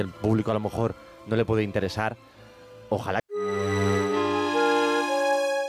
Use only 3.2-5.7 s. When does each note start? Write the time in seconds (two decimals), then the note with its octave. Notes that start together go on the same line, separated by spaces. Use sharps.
3.31 G2 G#4 B6
4.11 D4 F4 G#5
4.53 A#4
5.08 C#5